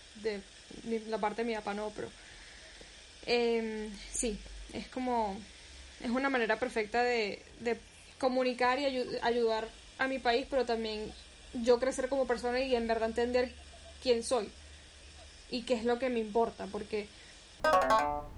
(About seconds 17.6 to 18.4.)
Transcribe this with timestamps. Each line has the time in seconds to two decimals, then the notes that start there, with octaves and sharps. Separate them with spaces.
17.64 D#4
17.73 F#3
17.81 C3
17.90 A3
17.99 D3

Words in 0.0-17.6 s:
de, de, la parte de mi papá no, pero eh, sí, es como, es una manera perfecta de, de comunicar y ayudar a mi país, pero también yo crecer como persona y en verdad entender quién soy y qué es lo que me importa, porque